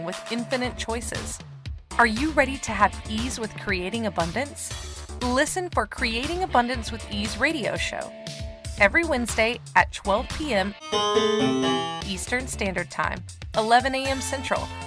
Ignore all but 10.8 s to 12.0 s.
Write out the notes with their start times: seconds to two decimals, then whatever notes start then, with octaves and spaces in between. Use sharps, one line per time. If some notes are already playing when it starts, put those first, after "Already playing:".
Already playing: D#4
10.92 G#3
11.15 A3
11.40 C3
11.63 E3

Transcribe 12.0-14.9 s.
Eastern Standard Time, 11 a.m. Central,